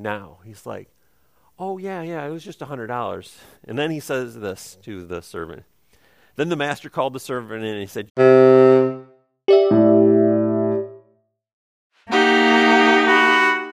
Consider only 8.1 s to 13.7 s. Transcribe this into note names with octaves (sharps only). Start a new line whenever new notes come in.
C3
G4 D5 E5
A2
A#3 D#4 G4 F#5
F#4 B5